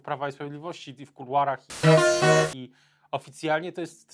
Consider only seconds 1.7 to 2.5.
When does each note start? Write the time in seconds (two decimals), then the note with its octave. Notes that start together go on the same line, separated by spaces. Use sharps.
1.83 D#3
1.97 F4
2.22 D#2 F#4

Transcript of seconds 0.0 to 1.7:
Prawa i Sprawiedliwości w kuluarach